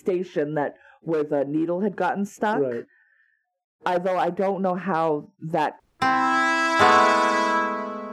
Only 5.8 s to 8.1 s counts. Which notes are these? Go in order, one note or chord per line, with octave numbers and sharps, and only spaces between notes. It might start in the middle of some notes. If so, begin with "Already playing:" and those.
C4 E4
G#3 A3 B3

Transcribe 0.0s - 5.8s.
station that where the needle had gotten stuck. right." Although I don't know how that